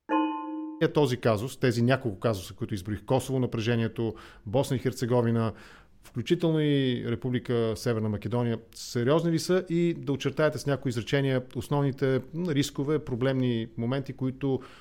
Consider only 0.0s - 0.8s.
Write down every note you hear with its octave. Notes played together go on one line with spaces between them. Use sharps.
D#4 E4 C5 A5 C6